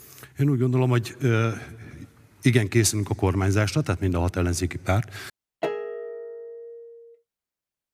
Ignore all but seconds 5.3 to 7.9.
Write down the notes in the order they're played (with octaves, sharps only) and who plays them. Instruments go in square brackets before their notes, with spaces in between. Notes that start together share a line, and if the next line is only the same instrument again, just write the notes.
[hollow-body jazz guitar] G#4 A#4 E5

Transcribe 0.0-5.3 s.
Én úgy gondolom, hogy igen, készülünk a kormányzásra, tehát mind a hat ellenzéki párt.